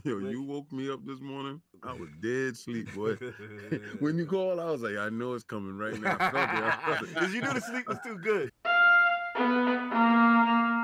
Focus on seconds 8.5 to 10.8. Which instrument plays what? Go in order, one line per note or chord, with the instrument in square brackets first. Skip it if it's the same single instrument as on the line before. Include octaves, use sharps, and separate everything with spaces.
[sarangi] F5
B3
A#3
A#3